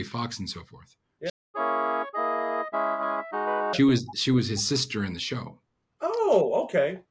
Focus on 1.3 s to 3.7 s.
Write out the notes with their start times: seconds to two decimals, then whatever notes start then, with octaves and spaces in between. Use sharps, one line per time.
1.55 A#3 C#4 E4 G#4 C#5
2.14 A#3 E4 G#4 D#5
2.73 G#3 C#4 E4 G#4 E5
3.02 G#5
3.18 E5
3.32 G#3 D#4 F#4 D#5
3.47 B4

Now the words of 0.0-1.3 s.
Fox and so forth. Yeah.